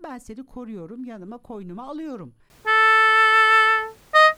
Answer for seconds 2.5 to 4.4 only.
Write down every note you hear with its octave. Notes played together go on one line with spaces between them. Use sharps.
A4
D#5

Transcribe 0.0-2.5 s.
Ben seni koruyorum, yanıma, koynuma alıyorum